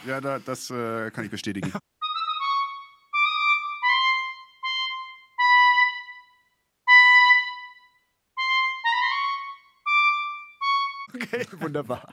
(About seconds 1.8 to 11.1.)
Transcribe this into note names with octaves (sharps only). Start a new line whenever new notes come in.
D#6
E6
D#6
C#6
D6
D#6
D6
B5
C6
C6
B5
B5
C6
A#5
B5
C6
C#6
D6
C#6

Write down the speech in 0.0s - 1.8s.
Ja, da, das äh, kann ich bestätigen.